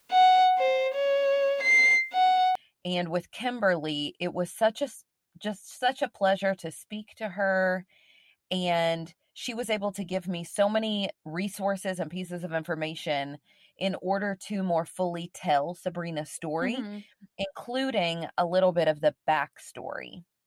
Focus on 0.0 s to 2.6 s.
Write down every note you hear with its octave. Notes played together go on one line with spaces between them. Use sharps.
F#5
C5
C#5
C7
F#5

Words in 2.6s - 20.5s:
And with Kimberly, it was such a just such a pleasure to speak to her and she was able to give me so many resources and pieces of information in order to more fully tell Sabrina's story, mm-hmm. including a little bit of the backstory.